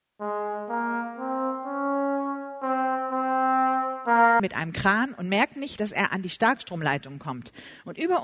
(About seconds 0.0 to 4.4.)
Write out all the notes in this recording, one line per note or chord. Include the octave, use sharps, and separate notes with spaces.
G#3
A#3
C4
C#4
C4
C4
A#3